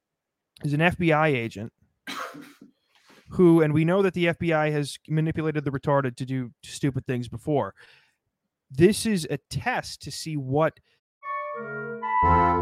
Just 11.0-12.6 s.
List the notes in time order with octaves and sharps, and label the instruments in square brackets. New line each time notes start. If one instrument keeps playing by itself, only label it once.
[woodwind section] D5 C#6
C#3 A3 A#4
A5 B5
[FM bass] E2 [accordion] C4 F4 A4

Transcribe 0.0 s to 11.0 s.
is an FBI agent who and we know that the FBI has manipulated the retarded to do stupid things before. This is a test to see what